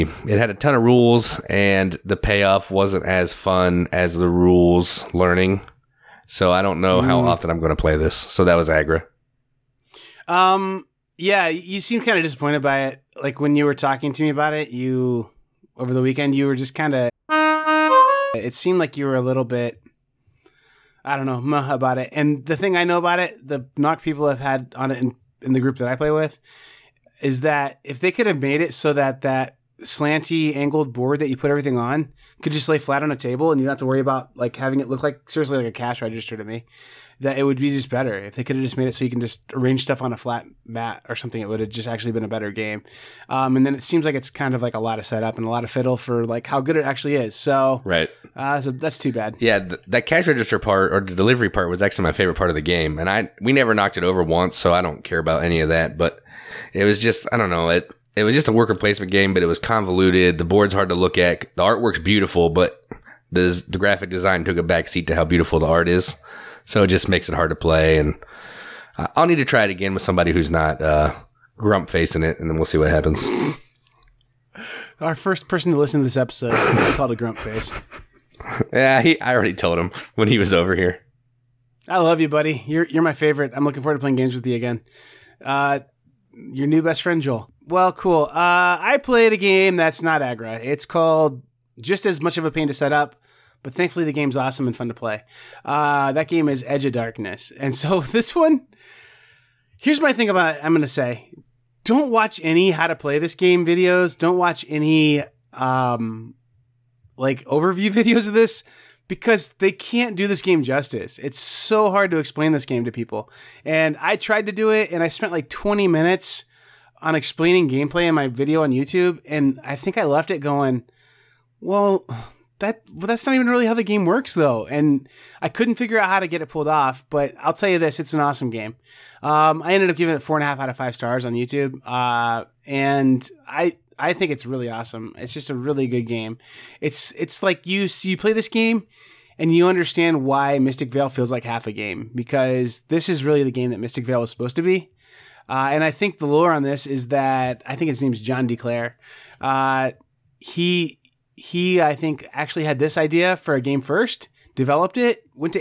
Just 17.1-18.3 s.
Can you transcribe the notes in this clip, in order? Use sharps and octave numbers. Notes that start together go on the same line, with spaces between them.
D#4
D#4
C5
C#5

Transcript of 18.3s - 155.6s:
It seemed like you were a little bit. I don't know meh about it. And the thing I know about it, the knock people have had on it in, in the group that I play with, is that if they could have made it so that that slanty angled board that you put everything on could just lay flat on a table and you don't have to worry about like having it look like seriously like a cash register to me that it would be just better if they could have just made it so you can just arrange stuff on a flat mat or something. It would have just actually been a better game. Um, and then it seems like it's kind of like a lot of setup and a lot of fiddle for like how good it actually is. So, Right. uh, so that's too bad. Yeah, th- that cash register part or the delivery part was actually my favorite part of the game, and I we never knocked it over once, so I don't care about any of that. But it was just I don't know it it was just a worker placement game, but it was convoluted. The board's hard to look at. The artwork's beautiful, but the, the graphic design took a backseat to how beautiful the art is. So it just makes it hard to play. And I'll need to try it again with somebody who's not uh, grump facing it, and then we'll see what happens. Our first person to listen to this episode called a grump face. yeah, he, I already told him when he was over here. I love you, buddy. You're you're my favorite. I'm looking forward to playing games with you again. Uh, your new best friend, Joel. Well, cool. Uh, I played a game that's not Agra. It's called just as much of a pain to set up, but thankfully the game's awesome and fun to play. Uh, that game is Edge of Darkness. And so this one, here's my thing about. I'm to say, don't watch any how to play this game videos. Don't watch any, um, like overview videos of this because they can't do this game justice. It's so hard to explain this game to people. And I tried to do it and I spent like 20 minutes on explaining gameplay in my video on YouTube. And I think I left it going, well, that well, that's not even really how the game works though. And I couldn't figure out how to get it pulled off, but I'll tell you this, it's an awesome game. Um, I ended up giving it four and a half out of five stars on YouTube. Uh, and I, I think it's really awesome. It's just a really good game. It's, it's like you, you play this game and you understand why Mystic Vale feels like half a game because this is really the game that Mystic Vale was supposed to be. Uh, and I think the lore on this is that I think his name's John D. Clair. Uh, he he I think actually had this idea for a game first, developed it, went to